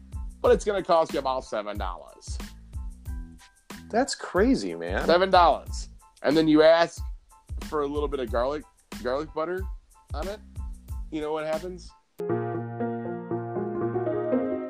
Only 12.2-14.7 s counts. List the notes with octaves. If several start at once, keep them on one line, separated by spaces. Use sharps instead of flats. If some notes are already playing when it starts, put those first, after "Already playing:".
Already playing: F3 G#4
A#2
A#2
A#3
F3
A#2
G#3 F#4
F4
A#2
F#4
D#4
G#4
C4 A#4
G#4
F#4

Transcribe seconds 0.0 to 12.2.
but it's going to cost you about seven dollars. That's crazy, man. Seven dollars, and then you ask for a little bit of garlic garlic butter on it. You know what happens?